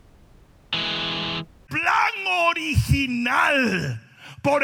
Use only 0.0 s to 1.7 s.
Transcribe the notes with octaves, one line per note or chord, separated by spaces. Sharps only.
E3 G#3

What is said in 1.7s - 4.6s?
plan original por